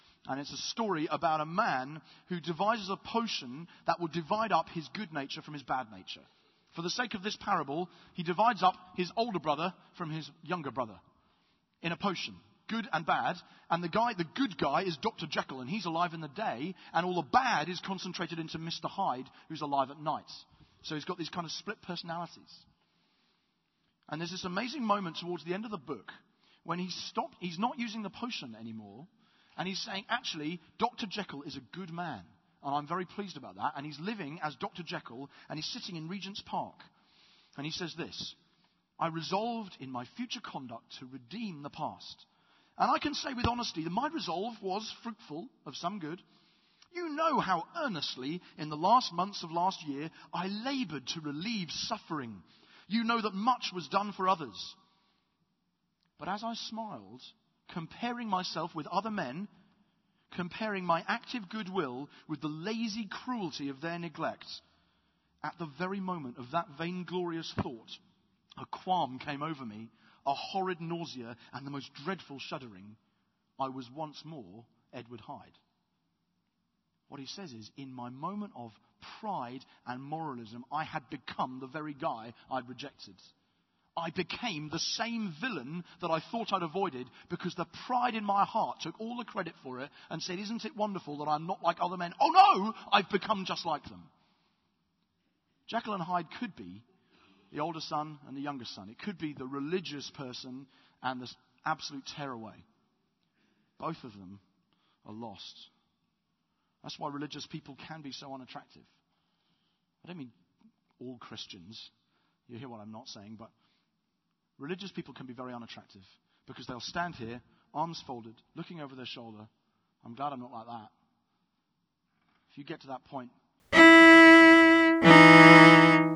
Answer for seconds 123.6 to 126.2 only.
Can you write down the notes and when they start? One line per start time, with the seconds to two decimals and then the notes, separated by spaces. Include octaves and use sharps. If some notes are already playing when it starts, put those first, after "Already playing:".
123.73 E4
125.02 E3 D#4